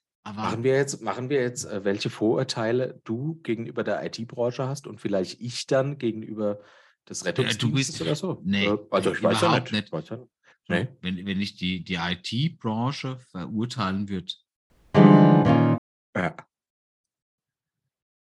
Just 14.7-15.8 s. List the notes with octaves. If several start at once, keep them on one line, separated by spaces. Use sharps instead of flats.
D3 E3 F3 G3 G#3 D#4
A#2 D#3 C#4 F4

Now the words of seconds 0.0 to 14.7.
Aber Machen wir jetzt, machen wir jetzt, äh, welche Vorurteile du gegenüber der IT-Branche hast und vielleicht ich dann gegenüber des Rettungsdienstes bist- oder so? nee, Äh, also ich weiß ja nicht. nicht. Ja Nee. wenn, wenn ich die, die IT-Branche verurteilen würde,